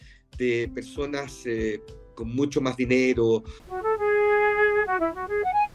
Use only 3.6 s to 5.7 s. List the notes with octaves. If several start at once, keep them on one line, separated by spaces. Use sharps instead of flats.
F#4
A4
G#4
F#4
E4
F#4
G#4
F#5
G#5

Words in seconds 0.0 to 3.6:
de personas eh, con mucho más dinero